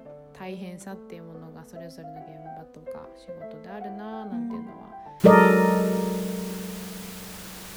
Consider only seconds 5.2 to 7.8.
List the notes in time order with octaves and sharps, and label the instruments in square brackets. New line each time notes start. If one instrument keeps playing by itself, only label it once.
[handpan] F#3 G#3 A4 A#4 D5 D#5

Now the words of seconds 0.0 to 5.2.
大変さっていうものがそれぞれの現場とか仕事であるななんていうのは